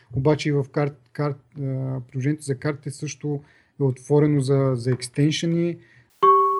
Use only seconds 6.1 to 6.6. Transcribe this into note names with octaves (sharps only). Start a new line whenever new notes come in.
G4 C#6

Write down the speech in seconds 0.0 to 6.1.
обаче и в карт, карт, приложението за картите също е отворено за, за екстеншени.